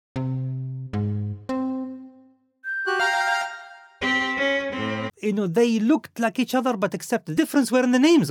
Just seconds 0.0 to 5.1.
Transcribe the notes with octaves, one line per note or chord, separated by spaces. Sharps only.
C3
G#2
C4
G6
F#4 G4 F#6
F5 G5 A#5 F6
C4 G4
C#4
A2 C4